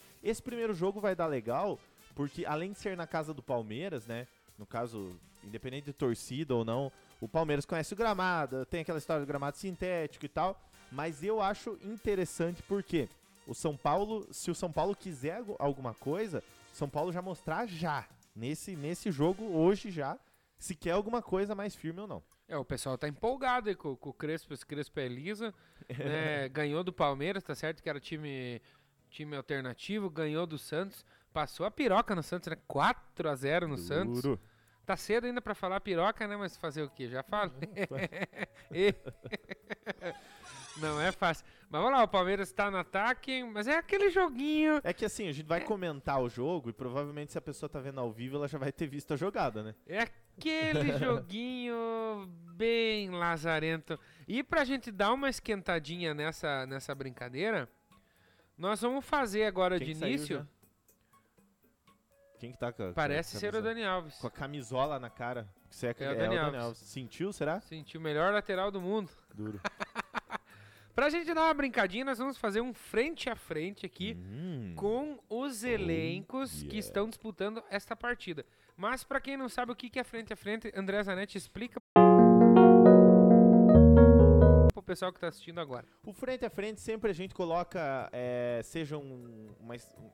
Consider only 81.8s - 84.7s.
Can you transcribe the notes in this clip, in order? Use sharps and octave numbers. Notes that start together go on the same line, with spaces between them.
F#3 F4 G#4
A#3
A#3
F#4 A#4
A#3
F#3 B4 D#5
F#3
A#3
A#3
D#5
D#2 A#4 C#5
B3 A#4 C#5
D#2 G#4 B4
D#2 B4 D#5